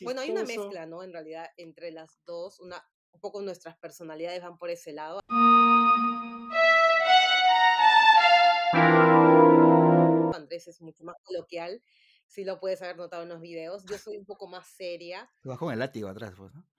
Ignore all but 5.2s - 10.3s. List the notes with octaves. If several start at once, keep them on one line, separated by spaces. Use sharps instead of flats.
A#3 D#6
E5
F#5
A#5
A5
F5
E3 C4 D4 E4 F4 A#4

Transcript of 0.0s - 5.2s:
Bueno, hay una mezcla, ¿no? En realidad, entre las dos, una, un poco nuestras personalidades van por ese lado.